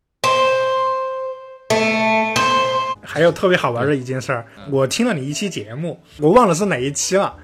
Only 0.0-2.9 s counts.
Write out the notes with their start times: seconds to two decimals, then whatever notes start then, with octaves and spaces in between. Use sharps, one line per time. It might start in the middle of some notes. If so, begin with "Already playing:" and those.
0.24 C5
1.70 A3
2.36 C5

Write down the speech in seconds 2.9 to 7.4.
还有特别好玩的一件事儿，我听了你一期节目，我忘了是哪一期了。